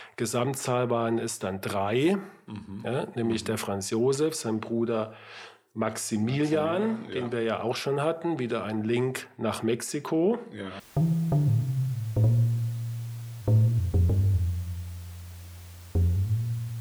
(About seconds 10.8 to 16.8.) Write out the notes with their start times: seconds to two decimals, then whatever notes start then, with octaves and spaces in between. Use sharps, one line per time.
10.97 D3
11.01 E3
11.32 D3
11.48 A2
11.55 A#2
11.63 C3
11.93 A2
12.16 A2
12.24 A#2
13.42 G2
13.48 A2
13.64 A#2
13.78 F2
13.94 F2
14.09 G2
14.34 E2
14.40 F2
15.95 F2
16.16 G2
16.26 A2
16.36 A#2